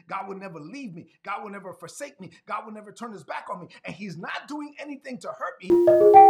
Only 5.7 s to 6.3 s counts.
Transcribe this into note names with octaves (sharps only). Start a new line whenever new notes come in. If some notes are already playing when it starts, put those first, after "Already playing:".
Already playing: F4
D#5
G#4
G5